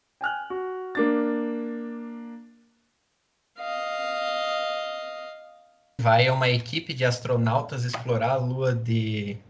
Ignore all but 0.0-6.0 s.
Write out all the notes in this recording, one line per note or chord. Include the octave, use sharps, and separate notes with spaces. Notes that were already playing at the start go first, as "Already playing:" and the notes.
G5 G#5 F6 F#6
F#4
A#3 D4 A6
D#5 F5